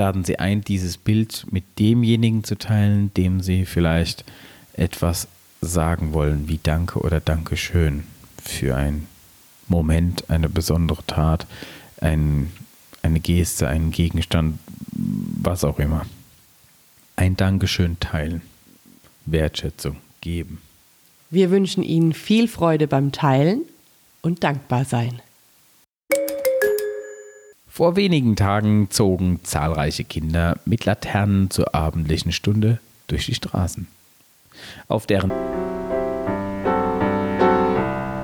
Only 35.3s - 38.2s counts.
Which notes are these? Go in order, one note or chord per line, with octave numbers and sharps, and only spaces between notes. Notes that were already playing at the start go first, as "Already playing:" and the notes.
Already playing: F#3 C4 E4 G4
F#3
C4 E4 G4
G2
F#3 C4 F#4 A4
G2
F#3 C4 F#4 A4
C2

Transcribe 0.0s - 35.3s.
laden Sie ein, dieses Bild mit demjenigen zu teilen, dem Sie vielleicht etwas sagen wollen, wie Danke oder Dankeschön für einen Moment, eine besondere Tat, ein, eine Geste, einen Gegenstand, was auch immer. Ein Dankeschön teilen, Wertschätzung geben. Wir wünschen Ihnen viel Freude beim Teilen und dankbar sein. Vor wenigen Tagen zogen zahlreiche Kinder mit Laternen zur abendlichen Stunde durch die Straßen. Auf deren